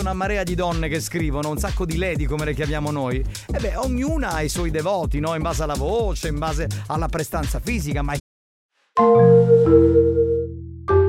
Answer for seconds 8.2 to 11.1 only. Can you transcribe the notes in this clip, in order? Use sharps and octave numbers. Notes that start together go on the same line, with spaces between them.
A3 A#4 F5 C6
B2 F3
E2 E4
F2 G4 D6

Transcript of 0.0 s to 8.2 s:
una marea di donne che scrivono, un sacco di lady come le chiamiamo noi. E beh, ognuna ha i suoi devoti, no? In base alla voce, in base alla prestanza fisica, ma è